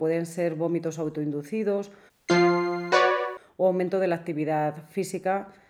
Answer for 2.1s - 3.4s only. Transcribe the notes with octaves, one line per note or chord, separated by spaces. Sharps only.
F3 F4 C7
F#4 B4 C#5 D5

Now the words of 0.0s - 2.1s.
pueden ser vómitos autoinducidos